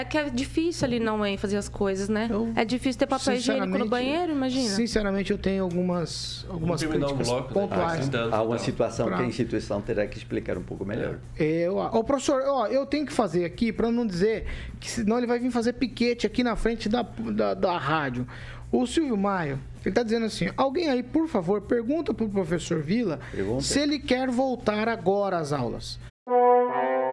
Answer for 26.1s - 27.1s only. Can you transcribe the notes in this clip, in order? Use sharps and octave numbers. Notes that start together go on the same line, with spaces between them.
B3
C3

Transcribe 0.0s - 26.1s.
É que é difícil ali não hein, fazer as coisas, né? Eu, é difícil ter papel higiênico no banheiro, imagina. Sinceramente, eu tenho algumas, algumas terminar um críticas bloco, né? pontuais. Dando, Há uma então. situação que Pra- a instituição terá que explicar um pouco melhor. Eu, ó, professor, ó, eu tenho que fazer aqui para não dizer que senão ele vai vir fazer piquete aqui na frente da, da, da rádio. O Silvio Maio, ele tá dizendo assim: alguém aí, por favor, pergunta pro professor Vila Pergunta. se ele quer voltar agora às aulas.